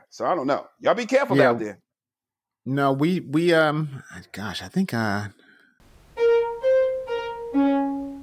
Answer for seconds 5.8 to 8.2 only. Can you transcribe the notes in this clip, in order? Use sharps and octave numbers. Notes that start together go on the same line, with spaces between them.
A#4
C5
A#4
C#4